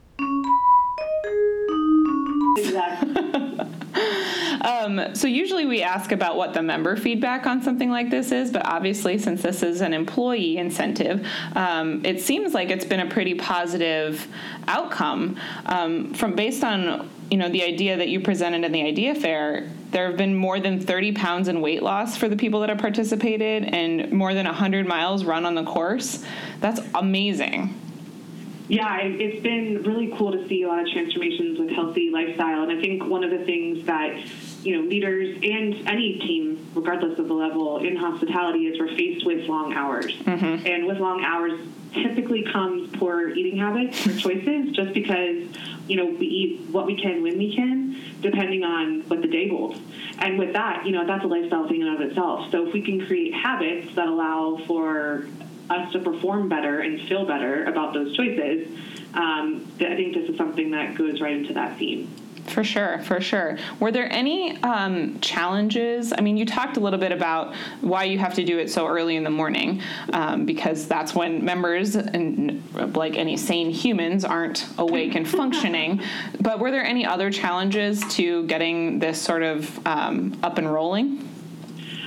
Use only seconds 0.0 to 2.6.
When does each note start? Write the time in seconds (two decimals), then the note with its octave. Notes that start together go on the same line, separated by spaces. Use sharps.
0.19 C#4
0.44 B5
0.98 D#5
1.24 G#4
1.69 D#4
2.05 C#4
2.26 D4
2.41 B5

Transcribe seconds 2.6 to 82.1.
Exactly. um, so usually we ask about what the member feedback on something like this is, but obviously since this is an employee incentive, um, it seems like it's been a pretty positive outcome. Um, from based on you know the idea that you presented in the idea fair there have been more than 30 pounds in weight loss for the people that have participated and more than 100 miles run on the course. That's amazing. Yeah it's been really cool to see a lot of transformations with healthy lifestyle. And i think one of the things that you know leaders and any team regardless of the level in hospitality is we're faced with long hours. Mm-hmm. and with long hours typically comes poor eating habits or choices just because you know we eat what we can when we can depending on what the day holds. And with that you know that's a lifestyle thing in and of itself. So if we can create habits that allow for us to perform better and feel better about those choices um, i think this is something that goes right into that theme for sure, for sure. Were there any um, challenges? I mean, you talked a little bit about why you have to do it so early in the morning, um, because that's when members and like any sane humans aren't awake and functioning. but were there any other challenges to getting this sort of um, up and rolling?